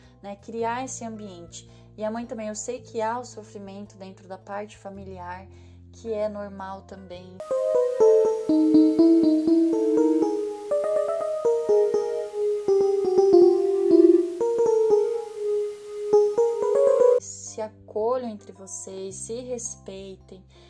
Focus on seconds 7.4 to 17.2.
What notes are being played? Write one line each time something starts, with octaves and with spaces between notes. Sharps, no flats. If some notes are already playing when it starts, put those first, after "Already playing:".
Already playing: D#5
C5
B4
A4
A4
D#4
D#4
E4
D#4
E4
A4
A#4
G#4
D5
D#5
D5
E5
D#5
A#4
G#4
G#4
G4
G4
F#4
G4
F4
F#4
E4
A#4
A#4
A4
G#4
G#4
A#4
B4
C#5
C5
B4